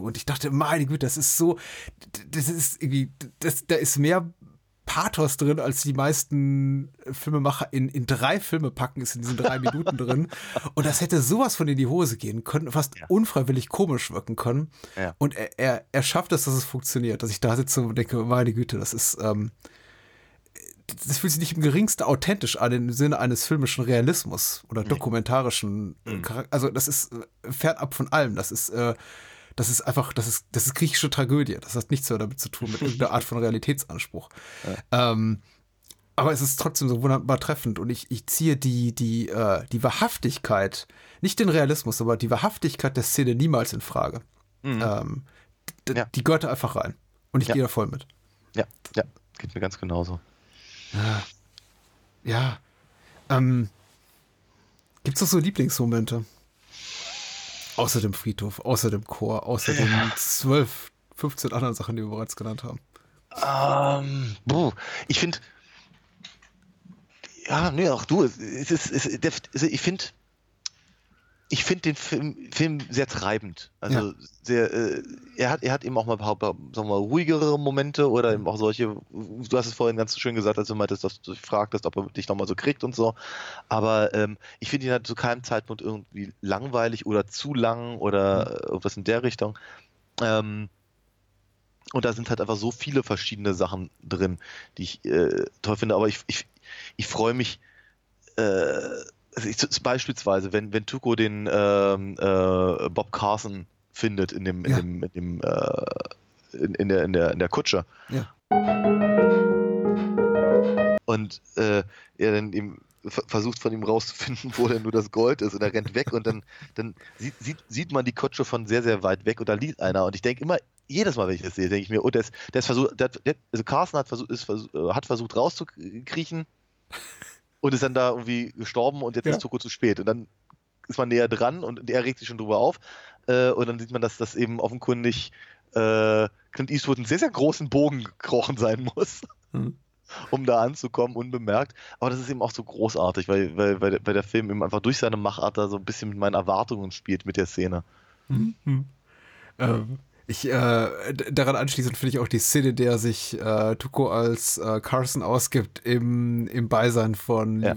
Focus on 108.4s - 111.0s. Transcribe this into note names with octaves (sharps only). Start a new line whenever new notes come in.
G#3 F#5
E5
G#3 E5
D#5
F#3 A#4
F#3
G#3 G#4
G#3 A#4
D#5
C#5
G#3 B4
D#5